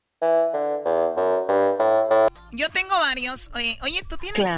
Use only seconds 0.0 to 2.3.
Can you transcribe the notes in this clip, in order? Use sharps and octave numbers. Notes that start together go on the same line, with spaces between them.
E3
D3
E2
F#2
G2
A2
A2